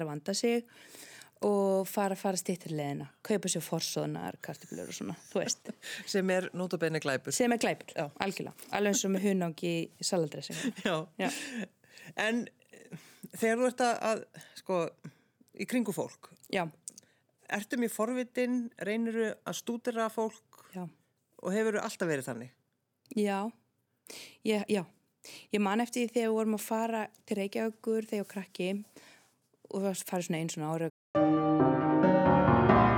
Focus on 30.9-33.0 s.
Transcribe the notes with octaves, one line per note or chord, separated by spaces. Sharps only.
D#3 D5
D#3
C3
D#3
F#3
D2
A#2
C2